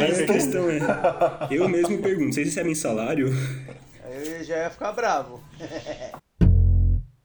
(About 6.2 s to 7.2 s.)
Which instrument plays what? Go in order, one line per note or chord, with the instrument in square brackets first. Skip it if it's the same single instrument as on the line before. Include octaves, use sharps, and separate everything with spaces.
[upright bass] F1 C3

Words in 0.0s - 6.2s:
Ah, é a questão é. Eu mesmo pergunto, vocês recebem salário? Aí eu já ia ficar bravo.